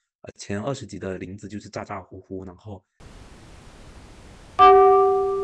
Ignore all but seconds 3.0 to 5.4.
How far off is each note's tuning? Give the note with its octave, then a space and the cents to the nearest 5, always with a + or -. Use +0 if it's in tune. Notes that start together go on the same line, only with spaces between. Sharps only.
G4 +0 F#5 +0 D6 +0